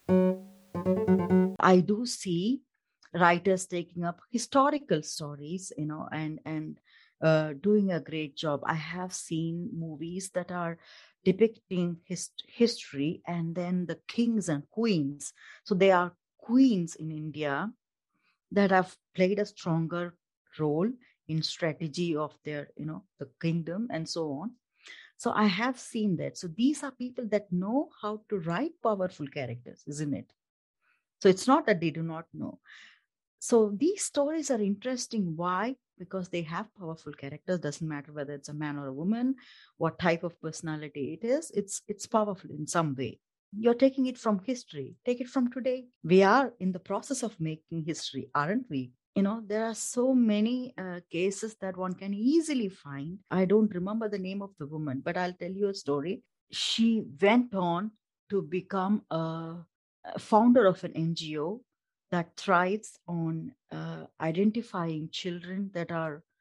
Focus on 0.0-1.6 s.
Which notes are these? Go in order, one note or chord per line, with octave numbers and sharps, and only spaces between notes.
F#3
F3
F#3
A3
F#3
F3
F#3